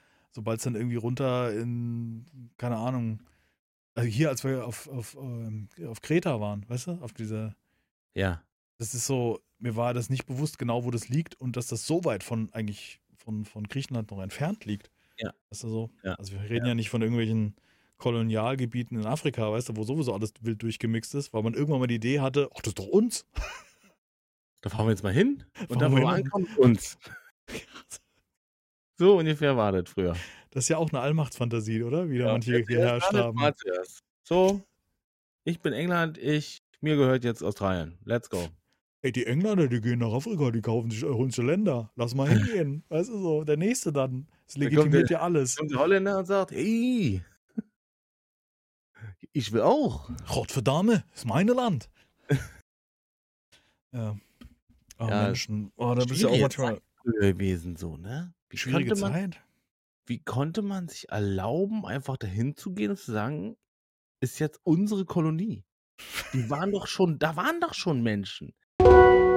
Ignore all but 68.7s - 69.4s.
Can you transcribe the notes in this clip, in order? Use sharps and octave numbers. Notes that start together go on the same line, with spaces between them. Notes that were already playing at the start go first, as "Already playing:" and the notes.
F#4
B4
F#4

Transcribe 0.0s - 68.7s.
sobald es dann irgendwie runter in, keine Ahnung, also hier, als wir auf, auf, ähm, auf Kreta waren, weißt du, auf dieser, Ja. das ist so, mir war das nicht bewusst genau, wo das liegt und dass das so weit von eigentlich von, von Griechenland noch entfernt liegt. Ja. Weißt du so? Ja. Also wir reden ja. nicht von irgendwelchen Kolonialgebieten in Afrika, weißt du, wo sowieso alles wild durchgemixt ist, weil man irgendwann mal die Idee hatte, ach, das ist doch uns. Da fahren wir jetzt mal hin und Fahren dann, wo wir ankommen, uns. So ungefähr war das früher. Das ist ja auch eine Allmachtsfantasie, oder? Wie da manche jetzt geherrscht haben. So, ich bin England, ich, mir gehört jetzt Australien. Let's go. Ey, die Engländer, die gehen nach Afrika, die kaufen sich unsere Länder. Lass mal hingehen. weißt du so, der nächste dann. Das legitimiert der- ja alles. Kommt der Holländer und sagt, hey, ich will auch. Gott verdammt, ist meine Land. ja. Oh, Ja, Menschen. Oh, da bist du auch manchmal gewesen, so, ne? Wie schwierige konnte, man, Zeit. wie konnte man sich erlauben, einfach dahin zu gehen und zu sagen, ist jetzt unsere Kolonie? Die waren doch schon, da waren doch schon Menschen.